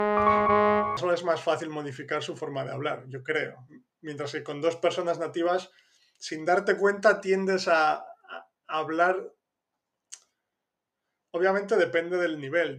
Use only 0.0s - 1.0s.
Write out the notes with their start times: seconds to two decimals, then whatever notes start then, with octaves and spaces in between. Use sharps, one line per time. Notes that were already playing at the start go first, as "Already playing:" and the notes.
Already playing: G#3
0.17 D6
0.27 C#6
0.37 C6
0.46 G#3 C#6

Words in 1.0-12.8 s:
sola es más fácil modificar su forma de hablar, yo creo. Mientras que con dos personas nativas sin darte cuenta tiendes a, hablar obviamente depende del nivel